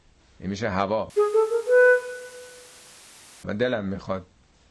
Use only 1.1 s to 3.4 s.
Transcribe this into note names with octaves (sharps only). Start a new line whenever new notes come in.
G#4
A4
A#4
B4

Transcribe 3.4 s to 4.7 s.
من دلم می‌خواد